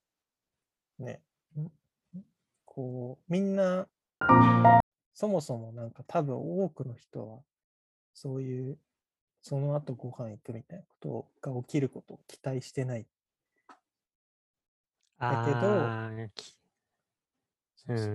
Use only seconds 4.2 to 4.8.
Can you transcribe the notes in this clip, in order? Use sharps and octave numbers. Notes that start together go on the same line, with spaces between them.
F6
A#2 F3 C4 A#5 D6
F5 A#5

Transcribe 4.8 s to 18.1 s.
そもそもなんか多分多くの人は、そういう、その後ご飯行くみたいなことが起きることを期待してない。だけどそううそう。